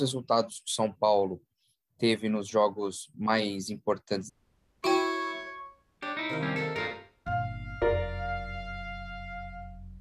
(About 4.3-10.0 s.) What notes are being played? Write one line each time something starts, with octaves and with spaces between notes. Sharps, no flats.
E4 F#4 C#5 G5
D4 G4 C#5
D#4 E4
C3 D#3 F5
G3 C4 C#4
A#3 A4 A#4 E5
G2 G3 A3 F4 A#4 E5
G1 A#2 F5
F1 F#2 F4 A#4 D5